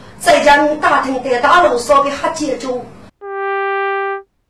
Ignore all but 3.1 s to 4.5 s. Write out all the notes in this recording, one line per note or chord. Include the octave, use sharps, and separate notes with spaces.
G4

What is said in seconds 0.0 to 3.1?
再将打听在大路上的黑街中，